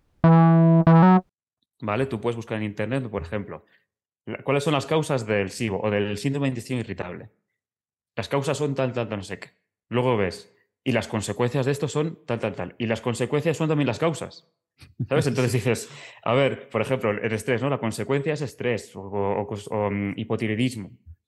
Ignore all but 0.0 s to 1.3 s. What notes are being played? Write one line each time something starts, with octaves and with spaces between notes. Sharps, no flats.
E3
E3
F#3